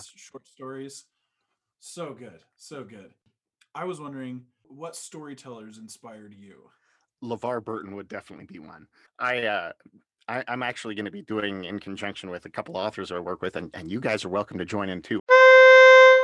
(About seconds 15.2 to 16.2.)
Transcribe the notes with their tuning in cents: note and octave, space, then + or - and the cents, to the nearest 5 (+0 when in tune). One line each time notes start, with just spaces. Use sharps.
C5 -15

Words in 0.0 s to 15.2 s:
short stories. So good, so good. I was wondering what storytellers inspired you? LeVar Burton would definitely be one. I uh I, I'm actually going to be doing in conjunction with a couple authors I work with, and, and you guys are welcome to join in too.